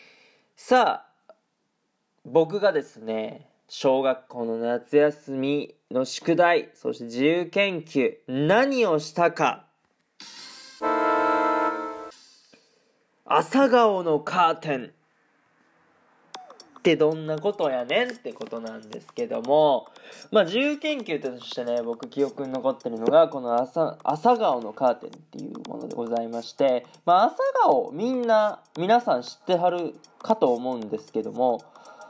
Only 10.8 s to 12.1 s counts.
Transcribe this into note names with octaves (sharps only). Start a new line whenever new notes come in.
A#3 D#4 E4 A4 C5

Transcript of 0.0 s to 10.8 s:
さあ、僕がですね、小学校の夏休みの宿題、そして自由研究、何をしたか。